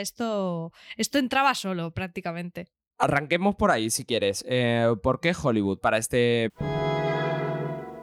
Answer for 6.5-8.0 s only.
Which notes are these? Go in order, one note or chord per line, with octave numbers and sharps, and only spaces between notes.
C#2 D3 E3 A#3 F#4 G#4 B4 E5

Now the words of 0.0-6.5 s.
esto, esto entraba solo prácticamente. Arranquemos por ahí, si quieres. Eh, ¿Por qué Hollywood para este